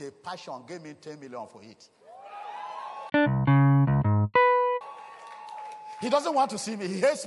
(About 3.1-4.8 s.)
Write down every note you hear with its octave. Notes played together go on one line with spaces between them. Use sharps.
D4
C2
C#3
C#2
G#2
B4